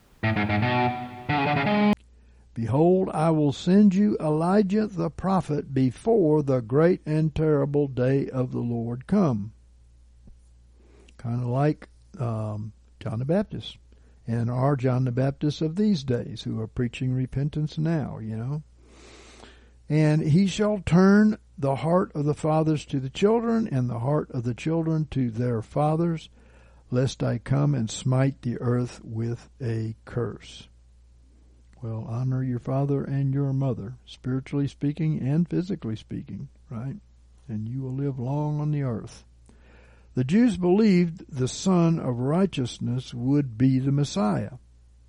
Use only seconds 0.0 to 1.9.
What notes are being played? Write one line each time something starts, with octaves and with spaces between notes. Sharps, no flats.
A2
G#2
G#2
B2
D3
C#3
D3
C#3
G#3